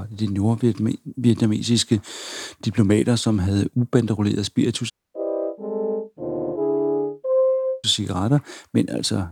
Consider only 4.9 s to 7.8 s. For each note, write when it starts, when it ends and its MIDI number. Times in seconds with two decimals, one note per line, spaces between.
5.16 5.48 64
5.16 5.48 67
5.16 5.48 71
5.16 5.48 72
5.16 5.48 74
5.16 5.48 75
5.59 6.01 55
5.59 6.01 56
5.59 6.01 60
5.59 6.01 69
6.18 6.55 39
6.18 6.55 47
6.18 6.55 50
6.18 6.55 63
6.18 6.55 65
6.18 6.55 72
6.55 7.10 50
6.55 7.10 62
6.55 7.10 64
6.55 7.10 68
7.25 7.73 72